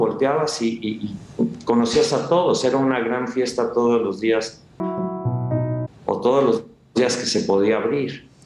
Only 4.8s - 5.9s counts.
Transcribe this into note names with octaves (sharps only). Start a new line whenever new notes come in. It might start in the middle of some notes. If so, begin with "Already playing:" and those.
Already playing: F#3 E4
F#3
B2
B2 D#4